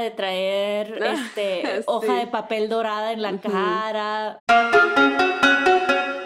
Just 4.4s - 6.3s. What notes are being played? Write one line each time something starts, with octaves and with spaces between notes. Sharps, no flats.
A#3 F6
F4 G#4
C#4
F#4
C#4 F#6
F#4
C#4